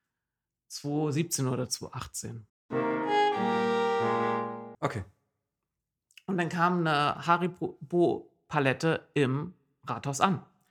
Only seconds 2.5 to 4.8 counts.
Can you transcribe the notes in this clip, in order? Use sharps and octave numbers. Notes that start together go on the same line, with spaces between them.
C3 D#3 A#3
G#4
A#2 G3 A#3 G4 A#4
A#2 G#3